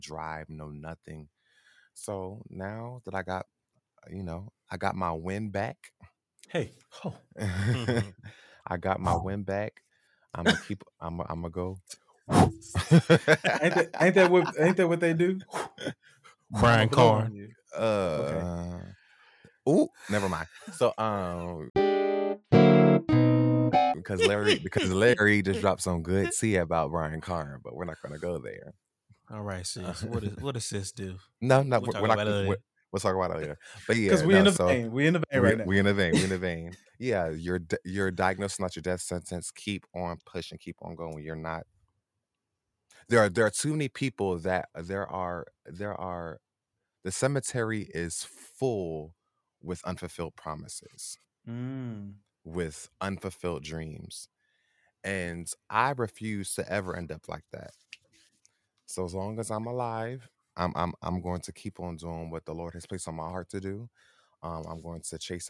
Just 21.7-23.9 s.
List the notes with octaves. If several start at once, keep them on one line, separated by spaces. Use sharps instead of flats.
G#3 D4 G4
D3 F#3 A#3 C4 E4 C5
B2 C4 D#4
C4 D5 F#5 G#5